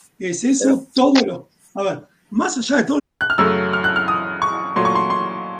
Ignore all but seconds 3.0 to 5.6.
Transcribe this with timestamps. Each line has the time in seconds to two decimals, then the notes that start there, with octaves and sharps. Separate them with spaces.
3.21 F#6
3.30 F6
3.38 F#2 C#3 F#3 A3 E6
3.73 F6
3.84 F#6
3.96 F6
4.08 D#6
4.42 C#6
4.76 A#2 F#3 A3 C6
4.85 C#6
4.95 C6
5.10 C6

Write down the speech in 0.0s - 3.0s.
es eso, todos los... A ver, más allá de todos